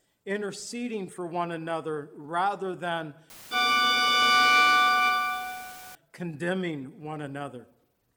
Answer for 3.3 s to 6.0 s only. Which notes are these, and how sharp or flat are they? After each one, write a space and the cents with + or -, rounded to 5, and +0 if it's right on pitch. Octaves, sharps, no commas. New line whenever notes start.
F#5 +0 D6 +0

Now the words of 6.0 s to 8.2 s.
condemning one another.